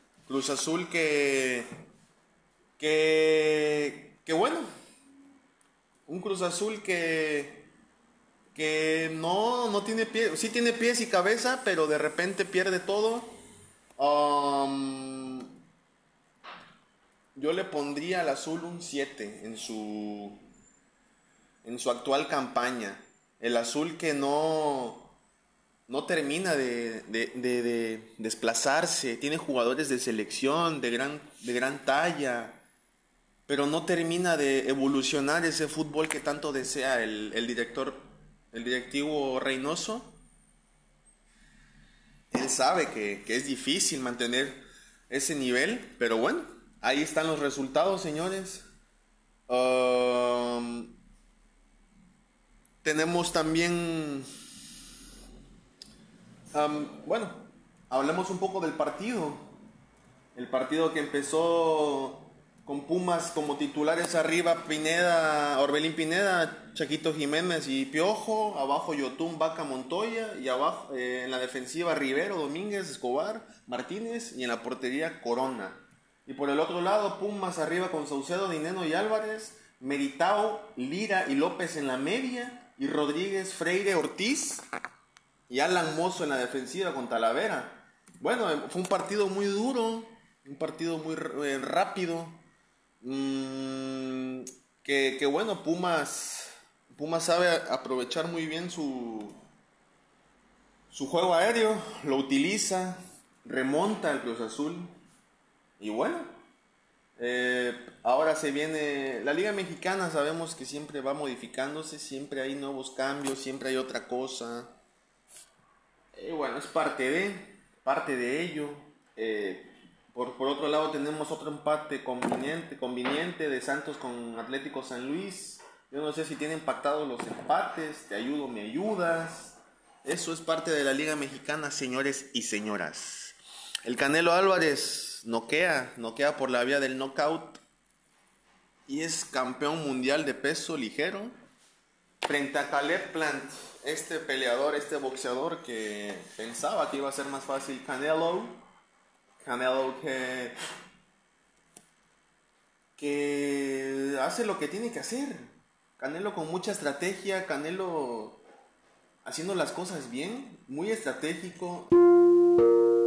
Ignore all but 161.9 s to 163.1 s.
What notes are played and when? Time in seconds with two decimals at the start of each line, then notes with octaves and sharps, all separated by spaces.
161.92 F4
162.58 A#4